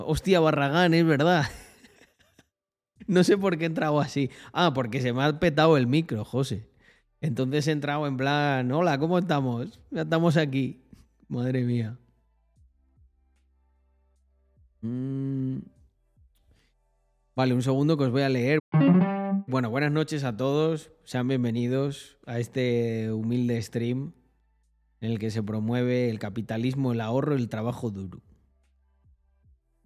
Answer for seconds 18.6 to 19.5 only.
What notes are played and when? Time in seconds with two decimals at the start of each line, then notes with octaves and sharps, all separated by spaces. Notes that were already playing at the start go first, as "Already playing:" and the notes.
18.74 D#3
18.81 C#4
18.87 F3
18.94 F#3
19.01 G3